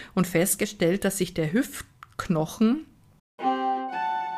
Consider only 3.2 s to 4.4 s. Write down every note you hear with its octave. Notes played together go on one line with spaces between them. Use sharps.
C4 G4
F#5 A5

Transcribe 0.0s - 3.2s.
und festgestellt, dass sich der Hüftknochen